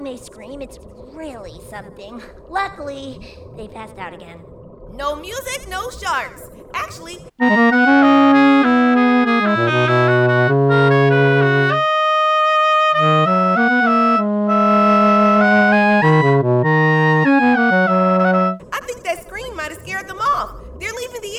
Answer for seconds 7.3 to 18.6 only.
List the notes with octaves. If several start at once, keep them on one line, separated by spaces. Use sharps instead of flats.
B3 A#5
G#3
A#3
B3 F#5
C#4
D#5
G#4
B3 E4
G#4
A#3 G#4
G#3 E4
A#2
B2 D#4
B2 E4
F#4
F#4
C#3
A#4
C#5
B4
F#4
D#5
D#3 D#5
F#3 E5
A#3 F#5
B3
A#3
E5
G#3
E5
F#5
G#5
D#3 B5
C#3
B2
D#3 A#5
C#4 G#5
B3
A#3 F#5
F#3
F#3 E5
E5
F#5
E5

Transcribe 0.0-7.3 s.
they scream. It's really something. Luckily, they passed out again. No music, no sharks. Actually,